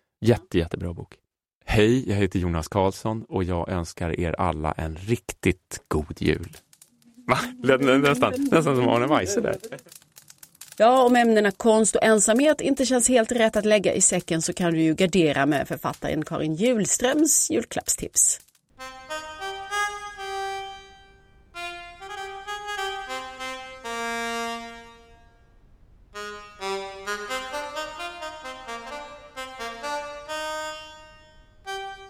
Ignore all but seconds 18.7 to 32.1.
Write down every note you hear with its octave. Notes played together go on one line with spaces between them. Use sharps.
C4
D#4
G4
G#4
G4
F4
G4
G#4
G4
G#4
G#4
G4
C4
C4
A#3
G#3
G3
G#3
C4
D4
D#4
F4
D#4
C4
A#3
C4
D4
C4
A#3
D4
D#4
G4